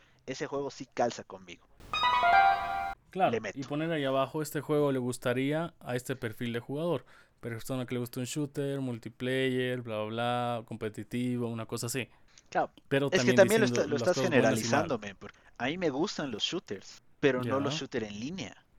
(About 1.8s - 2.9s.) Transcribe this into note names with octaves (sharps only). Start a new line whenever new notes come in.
D#6
B5
C#6
F5
G5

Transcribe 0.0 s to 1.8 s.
ese juego sí calza conmigo.